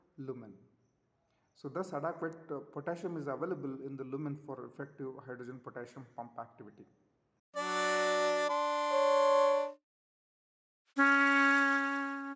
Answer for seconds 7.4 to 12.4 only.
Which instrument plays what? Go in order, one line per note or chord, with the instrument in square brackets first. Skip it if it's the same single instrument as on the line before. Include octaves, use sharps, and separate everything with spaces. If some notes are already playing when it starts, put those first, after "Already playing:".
[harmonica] F#3 D4 D5
D4 C6
[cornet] C#5
[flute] C#4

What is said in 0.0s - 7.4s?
lumen. So thus adequate uh, potassium is available in the lumen for effective hydrogen potassium pump activity.